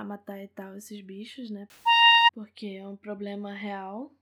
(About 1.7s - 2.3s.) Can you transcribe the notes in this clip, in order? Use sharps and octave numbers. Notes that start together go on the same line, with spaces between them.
A#5